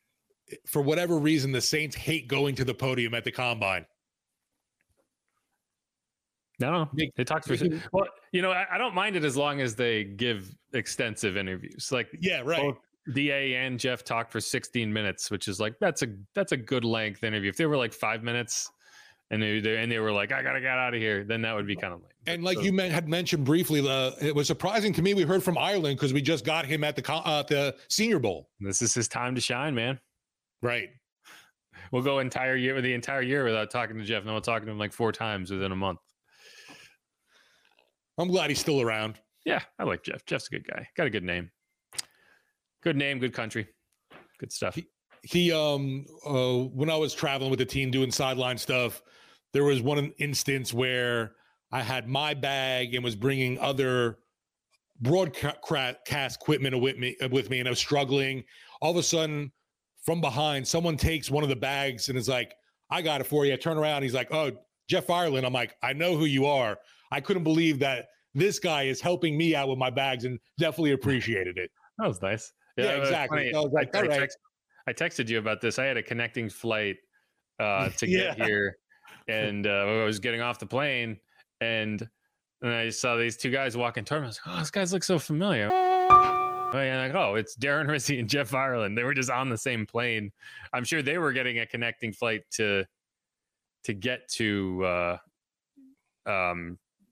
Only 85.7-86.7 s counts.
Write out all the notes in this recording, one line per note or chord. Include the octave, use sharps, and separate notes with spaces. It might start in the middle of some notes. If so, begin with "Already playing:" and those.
Already playing: F#4
D6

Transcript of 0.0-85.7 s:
for whatever reason the Saints hate going to the podium at the combine. No, they talk for well. You know, I, I, don't mind it as long as they give extensive interviews. Like, yeah, right. Da and Jeff talked for 16 minutes, which is like that's a that's a good length interview. If they were like five minutes, and they, they and they were like, I gotta get out of here, then that would be kind of lame. And like so, you had mentioned briefly, uh, it was surprising to me. We heard from Ireland because we just got him at the uh, the Senior Bowl. This is his time to shine, man. Right. We'll go entire year the entire year without talking to Jeff. And we'll talk to him like four times within a month. I'm glad he's still around. Yeah, I like Jeff. Jeff's a good guy. Got a good name. Good name, good country. Good stuff. He, he um uh when I was traveling with the team doing sideline stuff, there was one instance where I had my bag and was bringing other broadcast equipment with me with me and I was struggling. All of a sudden from behind, someone takes one of the bags and is like, I got it for you. I turn around, he's like, Oh, Jeff Ireland. I'm like, I know who you are. I couldn't believe that this guy is helping me out with my bags and definitely appreciated it. That was nice. Yeah, yeah exactly. I was like, I, I, text, I, texted you about this. I had a connecting flight uh, to get yeah. here, and uh, I was getting off the plane, and and I saw these two guys walking toward me. I was like, oh, these guys look so familiar.